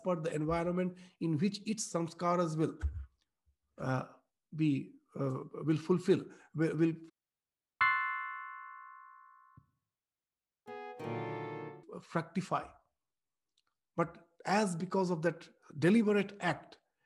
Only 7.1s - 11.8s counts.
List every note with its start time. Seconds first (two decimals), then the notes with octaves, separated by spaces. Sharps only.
7.81 C6 C#6 E6 F#6 A6 C7
10.67 B3 G#4
10.99 A#2 D3 D#3 F#3 F4 A4